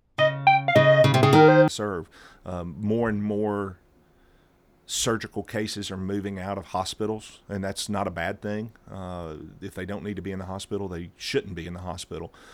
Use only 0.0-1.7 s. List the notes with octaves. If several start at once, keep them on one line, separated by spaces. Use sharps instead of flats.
C#3 D#5
G5
F5
C#3 D#5
C#3
C3
C#3 G#4
D#3 A#4
C5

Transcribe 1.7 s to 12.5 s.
serve. Um, more and more surgical cases are moving out of hospitals, and that's not a bad thing. Uh, if they don't need to be in the hospital, they shouldn't be in the hospital.